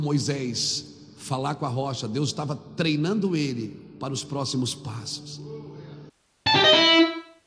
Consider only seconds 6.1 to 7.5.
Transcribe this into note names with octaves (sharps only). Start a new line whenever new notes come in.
A5
G4
D#5
E4